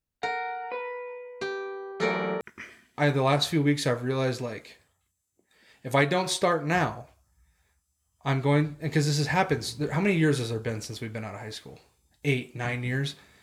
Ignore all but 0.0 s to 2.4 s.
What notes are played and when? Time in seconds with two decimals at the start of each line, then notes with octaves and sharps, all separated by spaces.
0.23 A#4 F#5
0.72 B4
1.41 G4
2.00 E3 F#3 A3 A4 A#4 D5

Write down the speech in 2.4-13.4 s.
I the last few weeks I've realized like if I don't start now, I'm going because this has happened. How many years has there been since we've been out of high school? Eight, nine years.